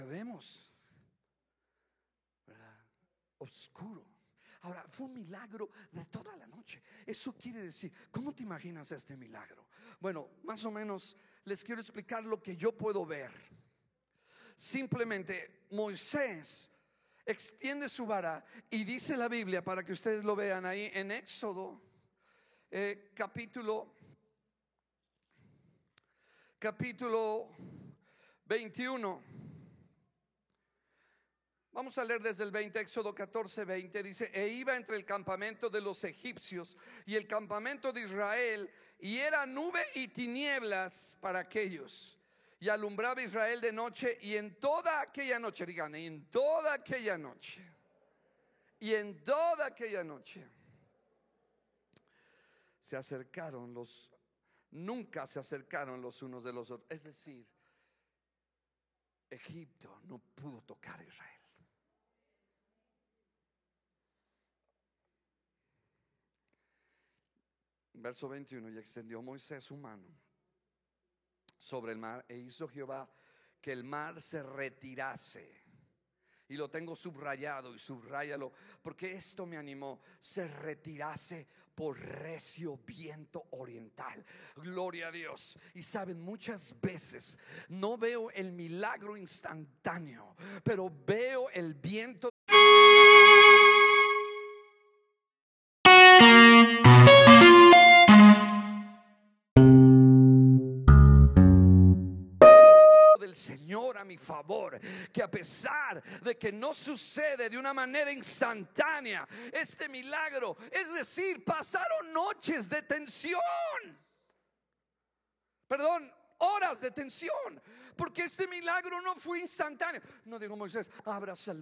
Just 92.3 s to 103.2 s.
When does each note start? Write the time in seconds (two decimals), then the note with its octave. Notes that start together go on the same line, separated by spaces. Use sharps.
92.50 G#4 C#6
95.86 F#4
96.20 A#3
96.85 B2
97.07 C#5
97.27 A#3
97.41 F4
97.73 F5
98.09 G#3
99.57 C3
100.88 C#2
101.37 F#2
102.42 D#5